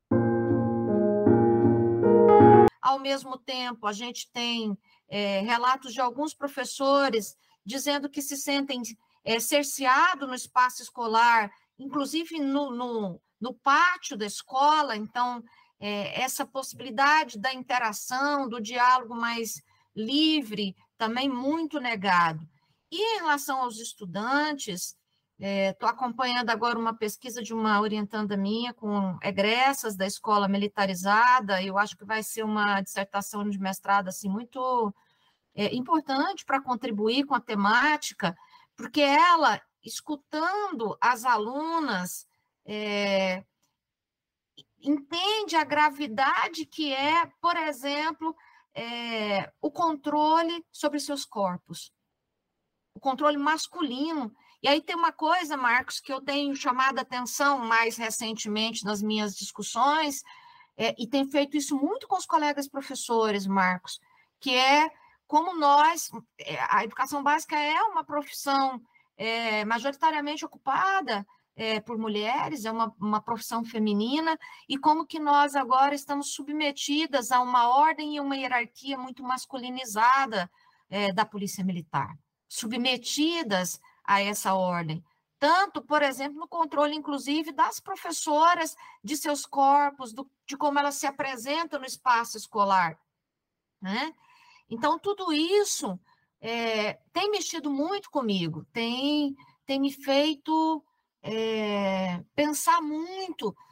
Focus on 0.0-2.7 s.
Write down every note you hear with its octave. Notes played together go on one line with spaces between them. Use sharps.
A#2 C5
A#2
G#3
A#2
A#2
G#3 A#4
G#4
A#2
F#4